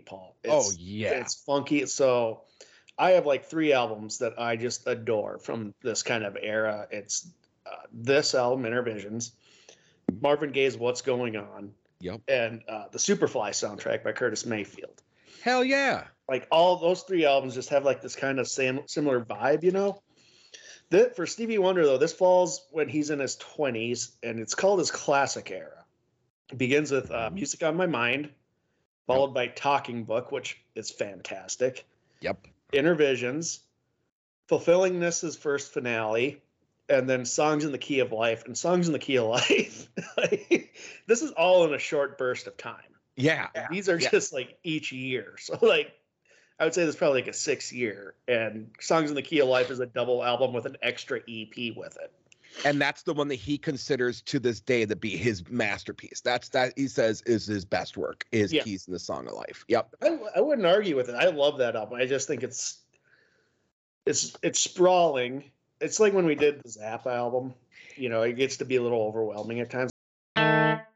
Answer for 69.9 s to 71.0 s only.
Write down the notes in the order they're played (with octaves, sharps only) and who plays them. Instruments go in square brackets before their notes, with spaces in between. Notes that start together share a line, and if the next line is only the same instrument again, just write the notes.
[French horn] D#3 [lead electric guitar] A3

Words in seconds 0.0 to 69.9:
Paul. oh yeah, it's funky. So I have like three albums that I just adore from this kind of era. It's uh, this album, Innervisions, Marvin Gaye's "What's Going On," yep, and uh, the Superfly soundtrack by Curtis Mayfield. hell yeah, Like all those three albums just have like this kind of same similar vibe, you know. That for Stevie Wonder though, this falls when he's in his twenties, and it's called his classic era. It begins with uh, "Music on My Mind," followed by "Talking Book," which is fantastic. yep, Innervisions, fulfilling this his first finale, and then songs in the key of life and songs in the key of life. This is all in a short burst of time. yeah, These are Yeah. just like each year. So like I would say there's probably like a six year and Songs in the Key of Life is a double album with an extra EP with it. And that's the one that he considers to this day to be his masterpiece. That's that he says is his best work. Is Yeah. Keys in the Song of Life. Yep. I, I wouldn't argue with it. I love that album. I just think it's it's it's sprawling. It's like when we did the Zap album. You know, it gets to be a little overwhelming at times.